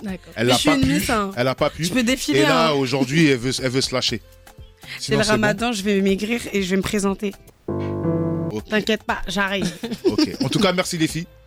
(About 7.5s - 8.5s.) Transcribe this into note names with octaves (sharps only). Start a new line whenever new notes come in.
G1
E3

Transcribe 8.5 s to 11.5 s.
T'inquiète pas, j'arrive. Ok. En tout cas, merci les filles.